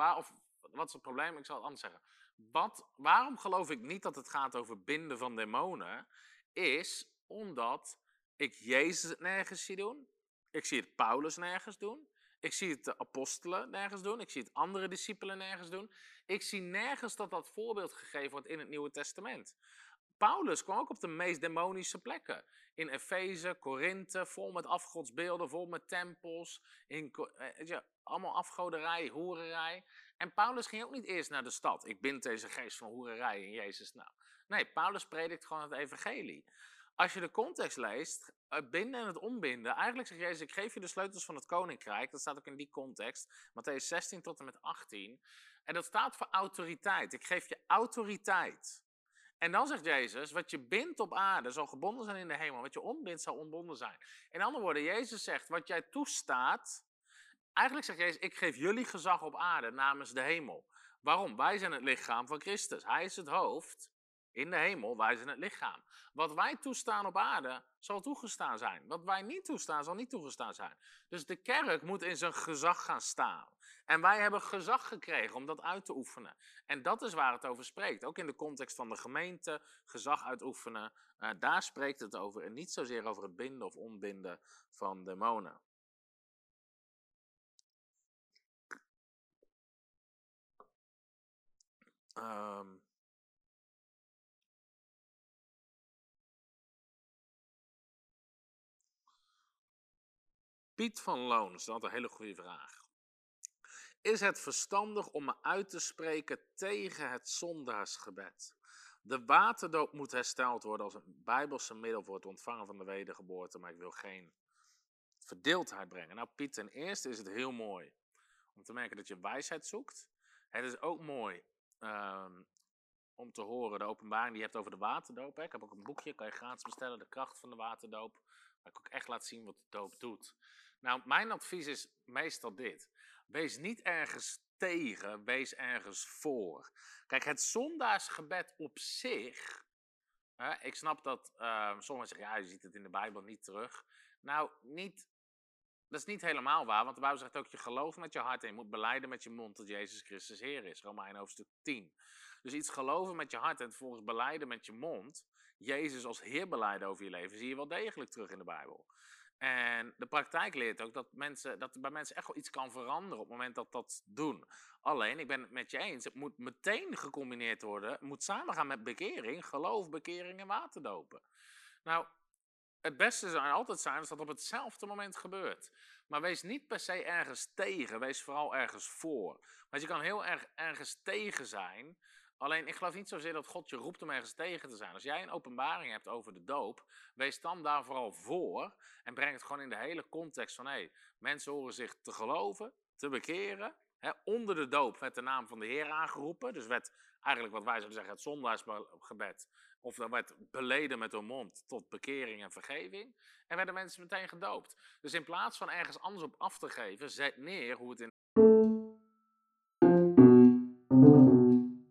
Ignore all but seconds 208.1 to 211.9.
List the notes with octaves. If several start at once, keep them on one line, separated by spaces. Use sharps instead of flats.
A3
F3
B2
C3
D3
C3
B2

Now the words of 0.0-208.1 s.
Waar, of wat is het probleem? Ik zal het anders zeggen. Wat, waarom geloof ik niet dat het gaat over binden van demonen? Is omdat ik Jezus nergens zie doen. Ik zie het Paulus nergens doen. Ik zie het de apostelen nergens doen. Ik zie het andere discipelen nergens doen. Ik zie nergens dat dat voorbeeld gegeven wordt in het Nieuwe Testament. Paulus kwam ook op de meest demonische plekken. In Efeze, Korinthe, vol met afgodsbeelden, vol met tempels. In, eh, allemaal afgoderij, hoererij. En Paulus ging ook niet eerst naar de stad. Ik bind deze geest van hoererij in Jezus nou. Nee, Paulus predikt gewoon het evangelie. Als je de context leest, het binden en het onbinden, eigenlijk zegt Jezus, ik geef je de sleutels van het koninkrijk. Dat staat ook in die context, Matthäus 16 tot en met 18. En dat staat voor autoriteit. Ik geef je autoriteit. En dan zegt Jezus, wat je bindt op aarde zal gebonden zijn in de hemel. Wat je ontbindt zal ontbonden zijn. In andere woorden, Jezus zegt, wat jij toestaat, eigenlijk zegt Jezus, ik geef jullie gezag op aarde namens de hemel. Waarom? Wij zijn het lichaam van Christus. Hij is het hoofd in de hemel, wij zijn het lichaam. Wat wij toestaan op aarde, zal toegestaan zijn. Wat wij niet toestaan, zal niet toegestaan zijn. Dus de kerk moet in zijn gezag gaan staan. En wij hebben gezag gekregen om dat uit te oefenen. En dat is waar het over spreekt. Ook in de context van de gemeente, gezag uitoefenen. Uh, daar spreekt het over. En niet zozeer over het binden of onbinden van demonen. Um, Piet van Loon stelt een hele goede vraag. Is het verstandig om me uit te spreken tegen het zondaarsgebed? De waterdoop moet hersteld worden als een bijbelse middel voor het ontvangen van de wedergeboorte, maar ik wil geen verdeeldheid brengen. Nou, Piet, ten eerste is het heel mooi om te merken dat je wijsheid zoekt. Het is ook mooi ehm, om te horen de openbaring die je hebt over de waterdoop. Hè. Ik heb ook een boekje, kan je gratis bestellen, de kracht van de waterdoop. Waar ik ook echt laat zien wat de doop doet. Nou, mijn advies is meestal dit. Wees niet ergens tegen, wees ergens voor. Kijk, het zondaarsgebed op zich. Hè, ik snap dat uh, sommigen zeggen, ja, je ziet het in de Bijbel niet terug. Nou, niet, dat is niet helemaal waar, want de Bijbel zegt ook, je gelooft met je hart en je moet beleiden met je mond dat Jezus Christus Heer is. Romein hoofdstuk 10. Dus iets geloven met je hart en vervolgens beleiden met je mond, Jezus als Heer beleiden over je leven, zie je wel degelijk terug in de Bijbel. En de praktijk leert ook dat, mensen, dat bij mensen echt wel iets kan veranderen op het moment dat dat doen. Alleen, ik ben het met je eens, het moet meteen gecombineerd worden. Het moet samengaan met bekering, geloof, bekering en waterdopen. Nou, het beste zou altijd zijn als dat op hetzelfde moment gebeurt. Maar wees niet per se ergens tegen, wees vooral ergens voor. Want je kan heel erg ergens tegen zijn, Alleen ik geloof niet zozeer dat God je roept om ergens tegen te zijn. Als jij een openbaring hebt over de doop, wees dan daar vooral voor en breng het gewoon in de hele context van hé, hey, mensen horen zich te geloven, te bekeren. Onder de doop werd de naam van de Heer aangeroepen. Dus werd eigenlijk wat wij zouden zeggen het zondaarsgebed. Of dat werd beleden met hun mond tot bekering en vergeving. En werden mensen meteen gedoopt. Dus in plaats van ergens anders op af te geven, zet neer hoe het in